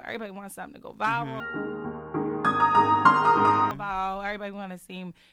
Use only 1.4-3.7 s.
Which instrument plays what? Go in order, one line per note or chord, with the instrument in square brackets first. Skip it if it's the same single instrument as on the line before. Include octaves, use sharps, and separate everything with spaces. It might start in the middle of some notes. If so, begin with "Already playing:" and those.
Already playing: [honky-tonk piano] D#2 F6 A#6
D#3 G#3
D#2
D#3 G#3
G#1 D#6 G#6
A#5 D#6
G#2 D#3 A#5 D#6
G#1 C6 F6
A#5 D#6
G#2 D#3
A#5 D#6